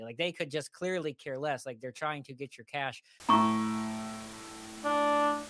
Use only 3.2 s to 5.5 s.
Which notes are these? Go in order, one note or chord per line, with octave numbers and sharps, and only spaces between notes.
A2 A#5 C#6
D4